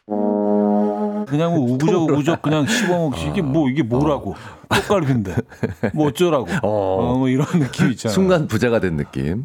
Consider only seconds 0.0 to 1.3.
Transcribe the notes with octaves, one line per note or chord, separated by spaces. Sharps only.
G#2 A#3
G#3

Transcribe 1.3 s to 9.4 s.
그냥 뭐 우부적 우부적 그냥 씹어 먹지. 이게 뭐 이게 뭐라고? 떡갈비인데 뭐 어쩌라고? 어, 뭐 이런 느낌 있잖아. 순간 부자가 된 느낌.